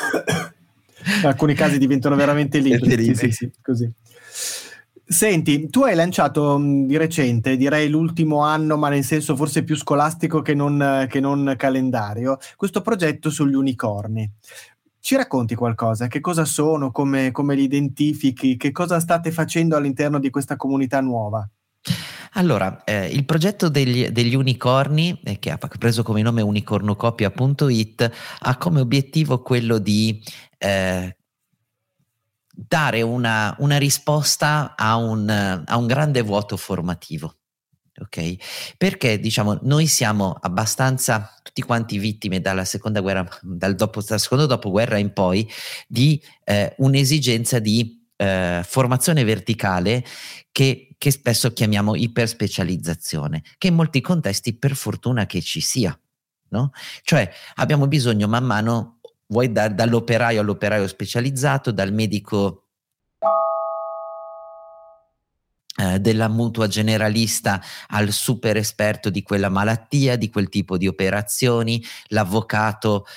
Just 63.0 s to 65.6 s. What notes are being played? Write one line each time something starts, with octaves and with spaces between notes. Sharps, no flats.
E5 G5 G#5 C#6 D#6